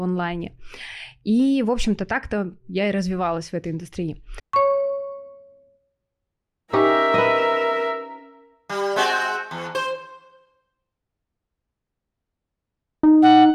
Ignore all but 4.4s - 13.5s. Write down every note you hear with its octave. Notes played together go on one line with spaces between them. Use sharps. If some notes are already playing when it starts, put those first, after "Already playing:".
C#5 C#6
C#4 D#4 G4 A#4 E5
B4 D#5
G3
G#3 C4 F#4
E2
C5
D#4
F#5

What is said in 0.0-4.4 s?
в онлайне. И, в общем-то, так-то я и развивалась в этой индустрии.